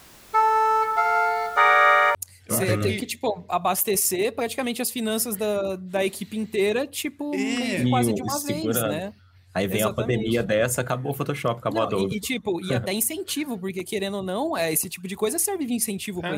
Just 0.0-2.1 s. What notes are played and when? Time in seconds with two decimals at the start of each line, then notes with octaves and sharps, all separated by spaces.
0.34 A4
0.97 A4 F5
1.56 G#4 A#4 D5 F#5